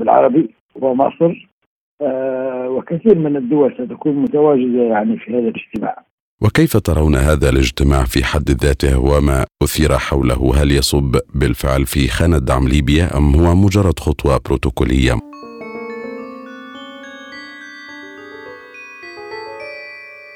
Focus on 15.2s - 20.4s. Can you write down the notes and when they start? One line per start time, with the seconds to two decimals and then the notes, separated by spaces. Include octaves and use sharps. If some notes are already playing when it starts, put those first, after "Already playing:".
Already playing: D4
15.33 C#6
15.43 A#3
15.61 A3 C#7
15.75 A#3
15.90 A6
16.03 C4
16.18 D6
16.46 F#6
16.74 C#4 G7
17.03 G#6
17.32 D4 B6
17.61 G6
17.88 D4 G#6
18.03 G4
18.17 G#4 D#6
18.32 A4
18.46 B4 C#6
18.74 D#7
19.03 F4 B6
19.17 G#4
19.31 A4 B6
19.46 C#5
19.60 D5 D7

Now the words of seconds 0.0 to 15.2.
العربي ومصر آه، وكثير من الدول ستكون متواجدة يعني في هذا الاجتماع. وكيف ترون هذا الاجتماع في حد ذاته وما أثير حوله؟ هل يصب بالفعل في خانة دعم ليبيا أم هو مجرد خطوة بروتوكولية